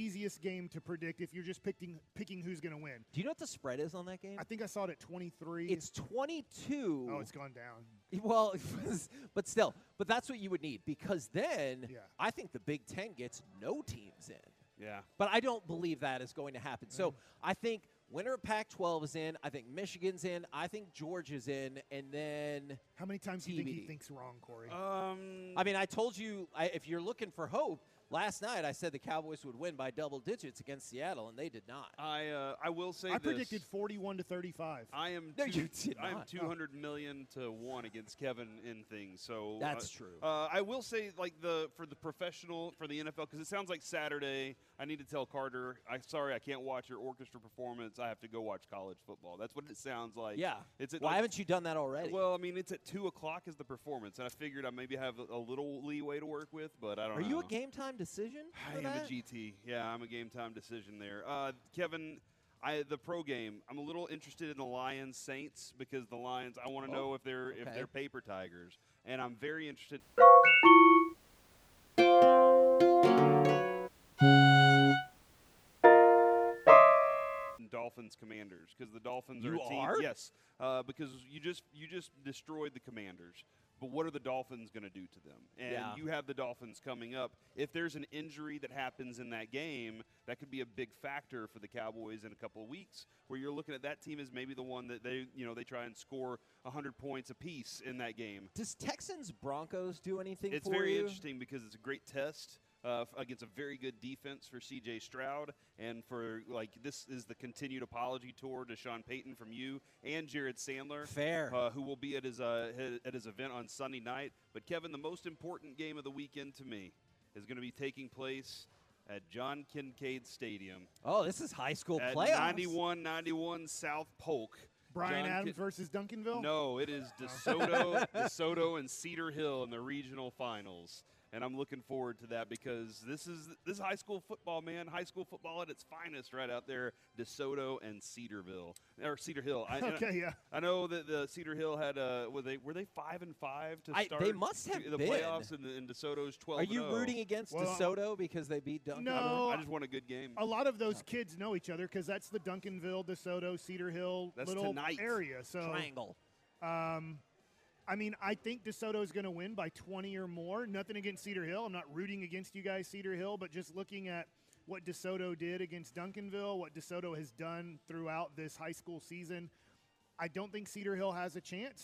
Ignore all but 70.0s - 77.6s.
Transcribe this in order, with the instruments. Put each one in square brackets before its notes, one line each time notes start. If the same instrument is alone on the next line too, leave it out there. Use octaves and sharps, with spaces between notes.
[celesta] B4 C5 F5 C#6
F#6 C#7 E7 F7
E4 F4 C#6 C#7 G7
[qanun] F4 C5 G5 D6
C4
F4
F#3 A#3 C#4
D3
B4 C#5
[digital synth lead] C#3 [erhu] F#5
[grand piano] F4 A#4 D#5 A6
C#5 D#5 E5 C6 D6 D#6